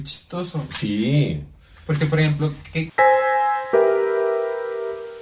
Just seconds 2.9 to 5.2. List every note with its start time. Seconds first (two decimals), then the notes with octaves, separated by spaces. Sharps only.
2.98 C5 G#5 E6 A#6 B6
3.73 G4 A#4 B4 E5